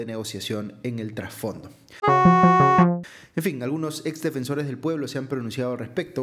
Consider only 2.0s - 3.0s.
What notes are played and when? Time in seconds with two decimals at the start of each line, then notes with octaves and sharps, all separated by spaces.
2.03 G#4
2.08 C#3 F#4
2.25 F3
2.43 F3
2.60 C#3
2.78 F3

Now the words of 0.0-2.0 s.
de negociación en el trasfondo.